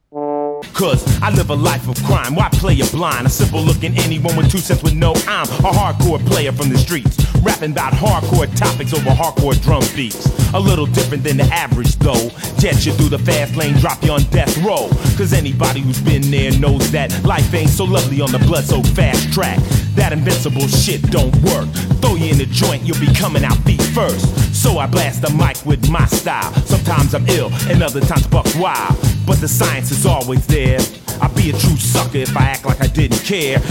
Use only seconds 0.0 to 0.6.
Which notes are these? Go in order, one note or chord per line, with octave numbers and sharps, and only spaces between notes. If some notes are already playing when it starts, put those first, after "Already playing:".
D3